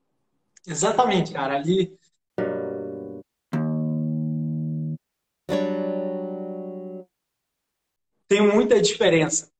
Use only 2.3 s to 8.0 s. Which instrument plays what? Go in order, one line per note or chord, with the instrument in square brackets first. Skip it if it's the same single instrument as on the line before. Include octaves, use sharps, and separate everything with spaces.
[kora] G2 B2 F#3 A#3
[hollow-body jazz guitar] D#2
[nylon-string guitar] F#3 G3 D4 C#5